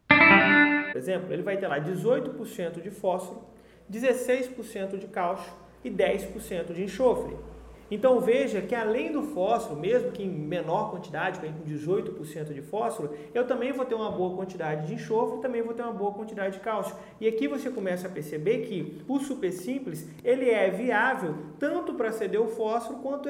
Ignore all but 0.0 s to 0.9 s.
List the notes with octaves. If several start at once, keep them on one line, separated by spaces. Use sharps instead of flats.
D4
E4
G3
D4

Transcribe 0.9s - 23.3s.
exemplo, ele vai ter lá 18% de fósforo, 16% de cálcio e 10% de enxofre. Então veja que além do fósforo, mesmo que em menor quantidade, com 18% de fósforo, eu também vou ter uma boa quantidade de enxofre e também vou ter uma boa quantidade de cálcio. E aqui você começa a perceber que o super simples ele é viável tanto para ceder o fósforo quanto